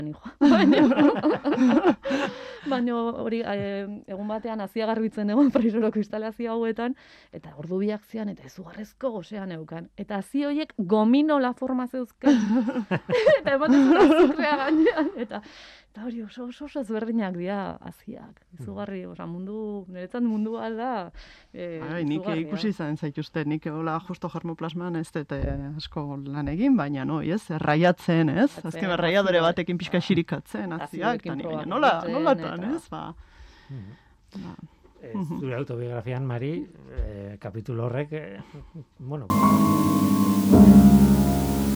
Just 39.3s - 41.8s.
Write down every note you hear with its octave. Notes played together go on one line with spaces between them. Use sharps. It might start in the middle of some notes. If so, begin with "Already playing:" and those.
Already playing: G#1 G2 D#3 C6 C#6
C#6
C#2 C#3 G3